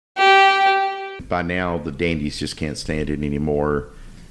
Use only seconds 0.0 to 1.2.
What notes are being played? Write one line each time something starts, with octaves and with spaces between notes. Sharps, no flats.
G4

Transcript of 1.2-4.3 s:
By now, the dandies just can't stand it anymore.